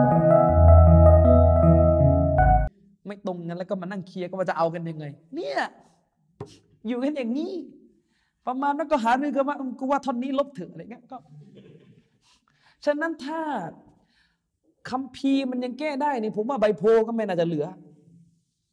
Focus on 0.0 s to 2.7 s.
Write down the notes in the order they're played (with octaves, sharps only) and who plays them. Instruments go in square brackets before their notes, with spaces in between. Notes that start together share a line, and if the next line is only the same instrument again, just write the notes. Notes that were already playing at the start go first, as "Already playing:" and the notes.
Already playing: [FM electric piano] C#3 B3 D#5 F#5 G#5
E3 D#5
E5
E2 E5
E5
E3 D#5
D#5
B3 E5
E5
E3 D#5
C#3
G#1 F#5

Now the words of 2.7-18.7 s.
ไม่ตรงกันแล้วก็มานั่งเคลียร์ก็ว่าจะเอากันยังไงเนี่ยอยู่กันอย่างนี้ประมาณนั้นก็หาเรื่องกันว่ากูว่าท่อนนี้ลบเถอะอะไรเงี้ยก็ฉะนั้นถ้าคำพีมันยังแก้ได้นี่ผมว่าใบโพก็ไม่น่าจะเหลือ